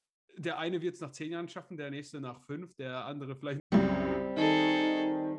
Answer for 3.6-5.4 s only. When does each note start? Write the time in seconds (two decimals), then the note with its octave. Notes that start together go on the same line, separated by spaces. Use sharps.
3.72 C2 F#2 C#3 G3 C4
4.37 D#3 D#4 G#4 A4